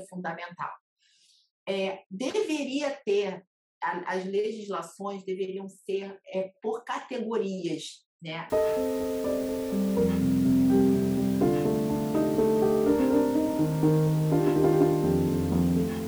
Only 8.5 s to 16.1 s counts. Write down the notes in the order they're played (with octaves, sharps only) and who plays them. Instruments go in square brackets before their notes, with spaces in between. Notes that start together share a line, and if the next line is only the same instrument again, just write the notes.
[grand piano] A4 [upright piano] D#5
[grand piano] C4
A4
[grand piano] C4 [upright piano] D5
[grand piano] A4
G3
[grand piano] F2 [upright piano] A#4
[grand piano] C3
C3
[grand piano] G3 [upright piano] G4
[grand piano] C3
G3
[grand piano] D3 [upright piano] F4
[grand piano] A3
D4
[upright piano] D#4 [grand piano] G4
[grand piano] A3
G4
[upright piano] D4 [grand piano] A#4
[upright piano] C4
[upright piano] D4 [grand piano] A#4
[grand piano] D#4
D#3
D#3
A#4
[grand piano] D4 [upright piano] F4
[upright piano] G4
F4
[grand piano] D#3 [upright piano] G4
[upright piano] F4
G4
[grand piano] D4 [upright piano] F4
[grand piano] F2 [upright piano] G4
[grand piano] F2
F2
A3